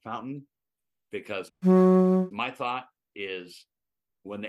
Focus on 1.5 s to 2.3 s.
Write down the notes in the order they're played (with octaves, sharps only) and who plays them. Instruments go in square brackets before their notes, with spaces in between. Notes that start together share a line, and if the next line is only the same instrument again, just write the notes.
[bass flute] F#3